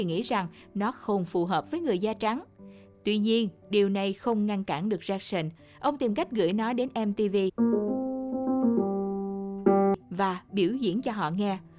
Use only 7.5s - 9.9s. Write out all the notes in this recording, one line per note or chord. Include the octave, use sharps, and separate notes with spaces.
A#3
G#3
C4
C4
C4
A#3
G3
G3